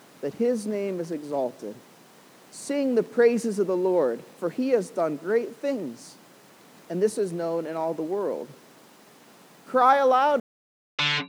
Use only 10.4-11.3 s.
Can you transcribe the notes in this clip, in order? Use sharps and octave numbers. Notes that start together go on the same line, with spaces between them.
D3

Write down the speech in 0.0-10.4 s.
that his name is exalted. Sing the praises of the Lord, for he has done great things, and this is known in all the world. Cry aloud,